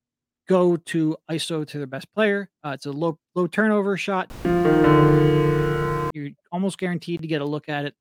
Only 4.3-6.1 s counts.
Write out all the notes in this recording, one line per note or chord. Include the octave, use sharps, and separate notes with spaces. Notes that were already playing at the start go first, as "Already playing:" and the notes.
F3
D#3
D3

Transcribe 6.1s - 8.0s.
You're almost guaranteed to get a look at it.